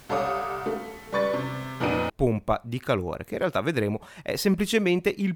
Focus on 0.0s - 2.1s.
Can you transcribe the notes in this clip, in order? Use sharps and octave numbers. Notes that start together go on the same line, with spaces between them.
C2 A4 C#5 F5 D6 D#6
A3
G3 B4 C#6 A6
C3
F2 A#2 B3 D#4 D#7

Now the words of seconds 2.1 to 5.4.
pompa di calore, che in realtà vedremo è semplicemente il